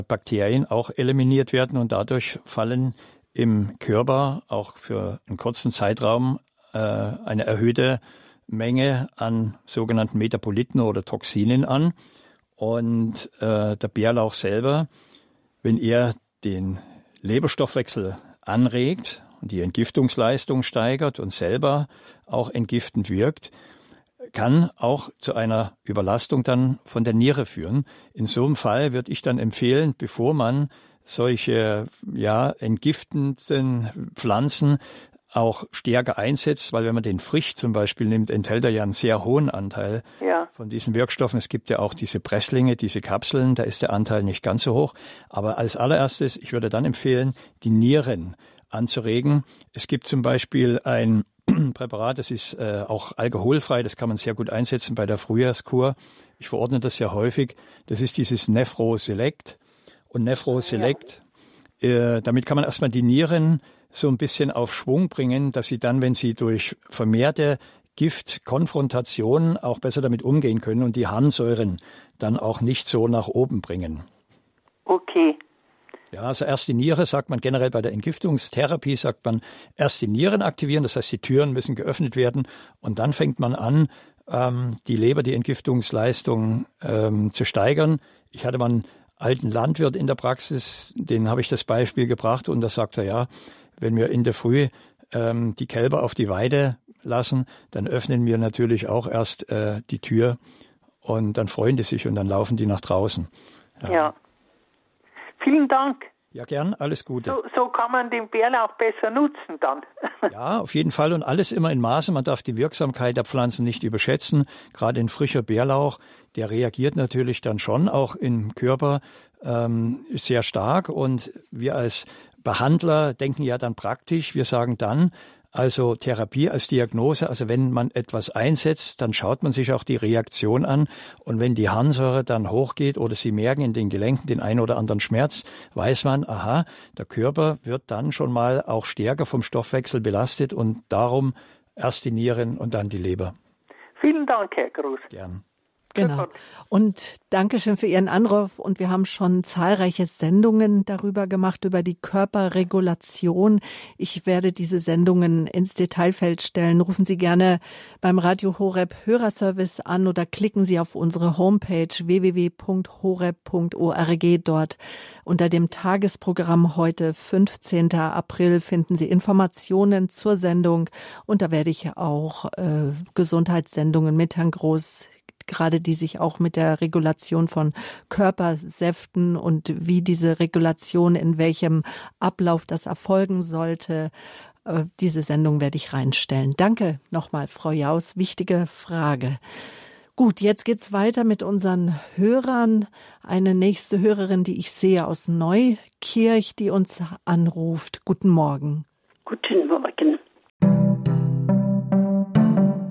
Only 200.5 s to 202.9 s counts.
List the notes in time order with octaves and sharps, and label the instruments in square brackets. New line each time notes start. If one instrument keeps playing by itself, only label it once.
[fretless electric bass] C3 E3 [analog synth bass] G3
[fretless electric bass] C3 E3
[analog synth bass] G3
G3
[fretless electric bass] D3 F3 [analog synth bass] A3
[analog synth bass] G3